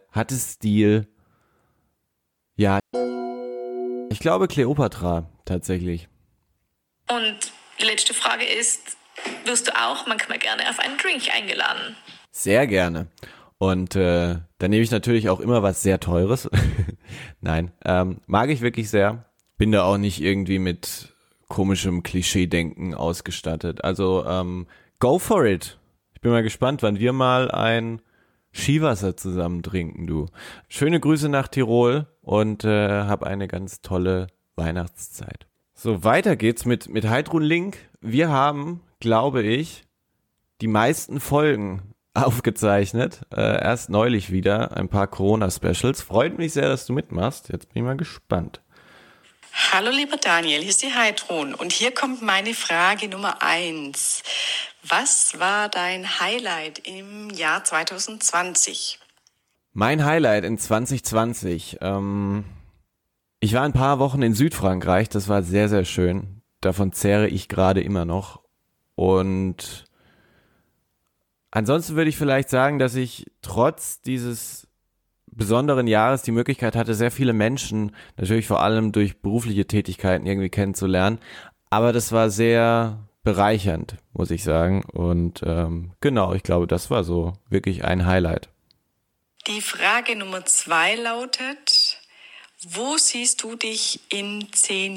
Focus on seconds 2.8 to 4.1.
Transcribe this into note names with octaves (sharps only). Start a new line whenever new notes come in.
B3 F#4 B4 F5